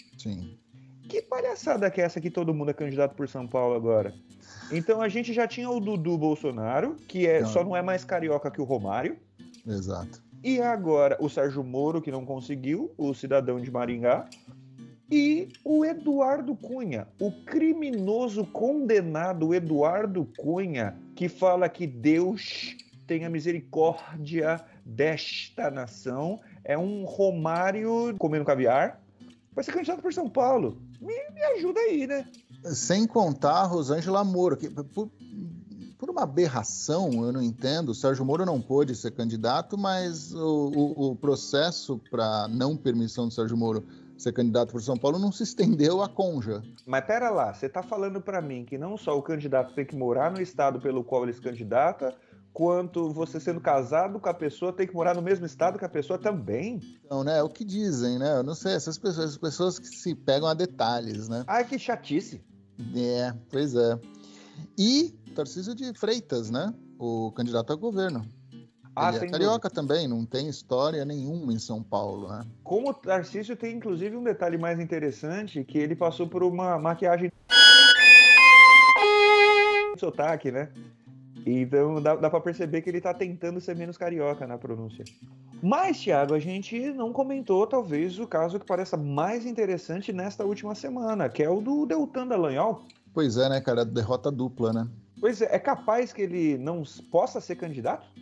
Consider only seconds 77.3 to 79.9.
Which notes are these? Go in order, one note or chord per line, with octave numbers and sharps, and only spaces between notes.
F#6 G#6
A6 D#7
C6
G#4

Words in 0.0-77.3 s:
Sim. Que palhaçada que é essa que todo mundo é candidato por São Paulo agora? Então a gente já tinha o Dudu Bolsonaro, que é, não. só não é mais carioca que o Romário. Exato. E agora o Sérgio Moro, que não conseguiu, o cidadão de Maringá. E o Eduardo Cunha, o criminoso condenado Eduardo Cunha, que fala que Deus tenha misericórdia desta nação. É um Romário comendo caviar. Vai ser candidato por São Paulo. Me, me ajuda aí, né? Sem contar a Rosângela Moro, que por, por uma aberração, eu não entendo. O Sérgio Moro não pôde ser candidato, mas o, o, o processo para não permissão do Sérgio Moro ser candidato por São Paulo não se estendeu à conja. Mas pera lá, você está falando para mim que não só o candidato tem que morar no estado pelo qual ele se candidata, quanto você sendo casado com a pessoa tem que morar no mesmo estado que a pessoa também. Então, né? É o que dizem, né? Eu não sei, essas pessoas, as pessoas que se pegam a detalhes, né? Ai, que chatice. É, pois é. E Tarcísio de Freitas, né? O candidato a governo. Ah, Ele é carioca dúvida. também, não tem história nenhuma em São Paulo, né? Como o Tarcísio tem inclusive um detalhe mais interessante, que ele passou por uma maquiagem